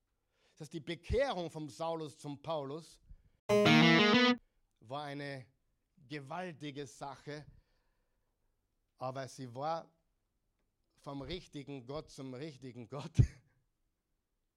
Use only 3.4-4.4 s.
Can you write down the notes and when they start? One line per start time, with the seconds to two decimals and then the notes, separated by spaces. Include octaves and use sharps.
3.50 G#3
3.66 D#3 A#3
3.82 E3
3.99 G#3
4.14 B3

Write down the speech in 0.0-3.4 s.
Das heißt, die Bekehrung vom Saulus zum Paulus